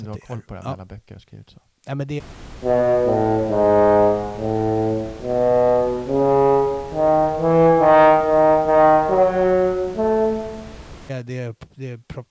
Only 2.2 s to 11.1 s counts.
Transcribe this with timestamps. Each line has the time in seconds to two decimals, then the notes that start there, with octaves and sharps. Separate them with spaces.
2.64 B2
3.06 A2
3.50 G#2
4.36 A2
5.22 B2
6.08 C#3
6.94 D#3
7.37 E3
7.80 D#3
8.23 D#3
8.66 D#3
9.10 F#3
9.97 A3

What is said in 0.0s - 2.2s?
Så du har koll på det, ja. alla böcker har skrivit så. Ja, men det,